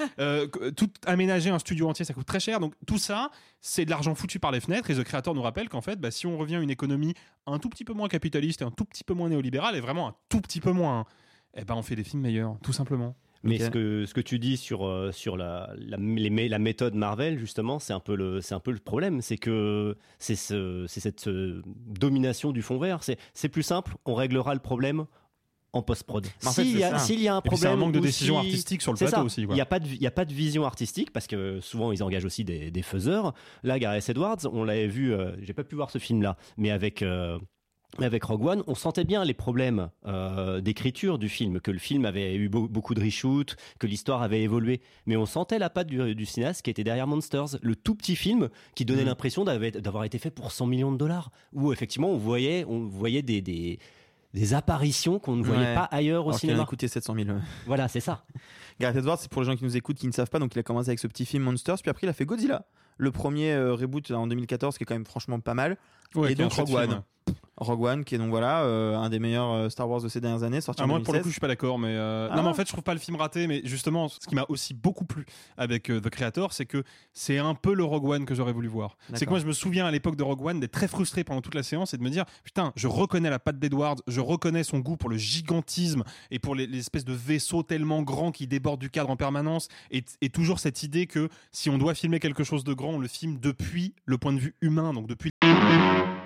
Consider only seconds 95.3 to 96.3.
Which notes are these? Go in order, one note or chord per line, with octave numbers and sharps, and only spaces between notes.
E3
F#2
G#2
E3
F#2